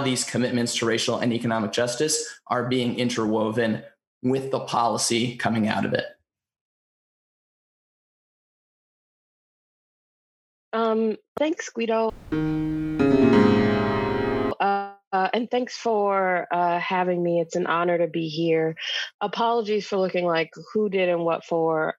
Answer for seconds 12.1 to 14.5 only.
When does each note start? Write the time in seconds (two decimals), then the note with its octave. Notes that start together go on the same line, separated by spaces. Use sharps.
12.32 D#3
12.99 C#3
13.11 C3
13.22 A#2
13.33 G#2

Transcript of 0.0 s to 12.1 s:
these commitments to racial and economic justice are being interwoven with the policy coming out of it? Um, thanks, Guido.